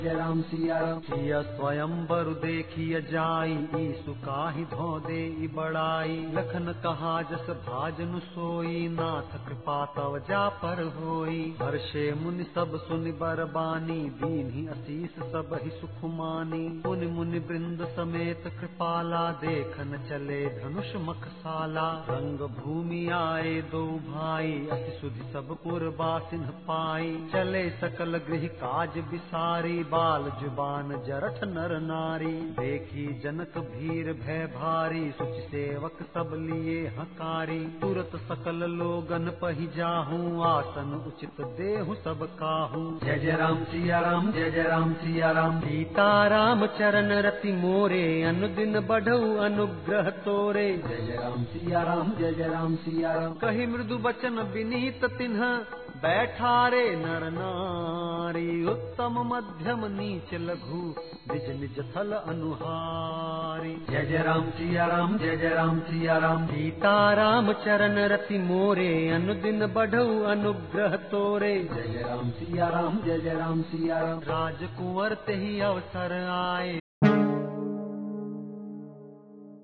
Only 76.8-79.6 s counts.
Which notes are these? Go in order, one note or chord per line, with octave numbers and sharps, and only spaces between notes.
D3 G#3